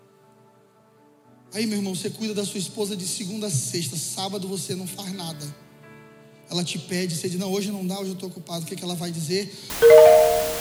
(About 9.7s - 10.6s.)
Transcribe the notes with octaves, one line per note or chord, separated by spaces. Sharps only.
A#4
D#5
A5
F5